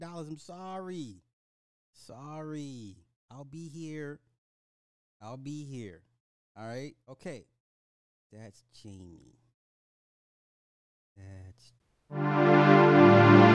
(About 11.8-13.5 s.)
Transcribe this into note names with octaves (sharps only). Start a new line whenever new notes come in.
D3 G3 D4 F4
A2 G3 D4 F4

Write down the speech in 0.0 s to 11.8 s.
dollars. I'm sorry. Sorry. I'll be here. I'll be here. All right. Okay. That's Jamie. That's